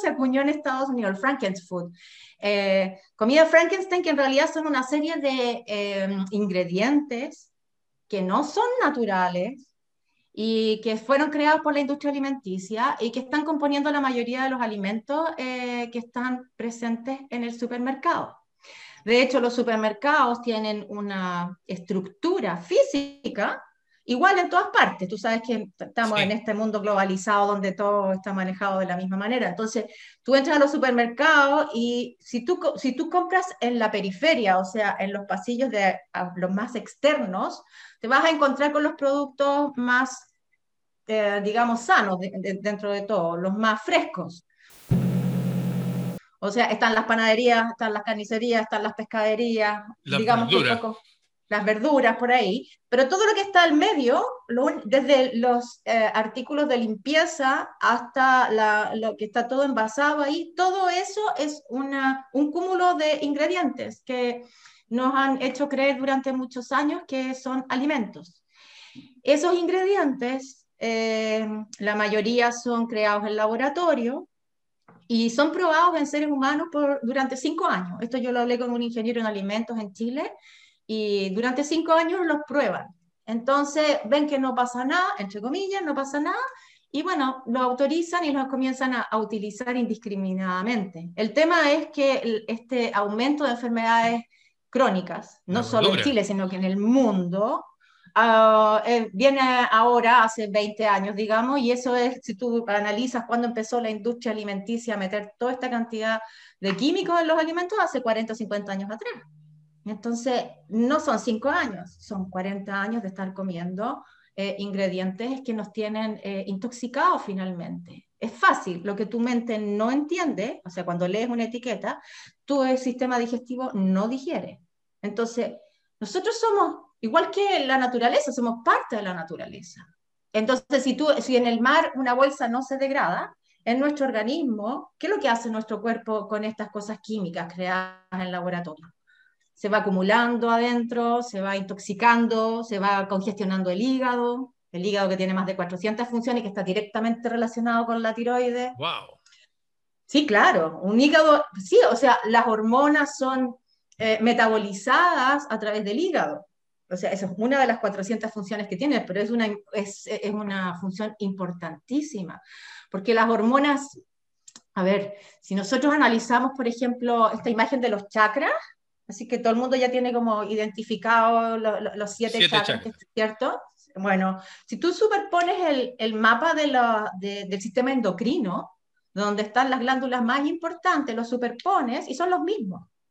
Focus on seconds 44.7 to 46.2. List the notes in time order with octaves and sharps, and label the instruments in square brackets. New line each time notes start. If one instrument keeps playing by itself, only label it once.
[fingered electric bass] C3 F3 F#3 A3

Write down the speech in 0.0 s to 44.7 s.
se acuñó en Estados Unidos, el Frankenfood. comida Frankenstein que en realidad son una serie de ingredientes que no son naturales, y que fueron creados por la industria alimenticia y que están componiendo la mayoría de los alimentos eh, que están presentes en el supermercado. De hecho, los supermercados tienen una estructura física igual en todas partes. Tú sabes que estamos en este mundo globalizado donde todo está manejado de la misma manera. Entonces, tú entras a los supermercados y si tú, si tú compras en la periferia, o sea, en los pasillos de los más externos, te vas a encontrar con los productos más, eh, digamos, sanos dentro de todo, los más frescos.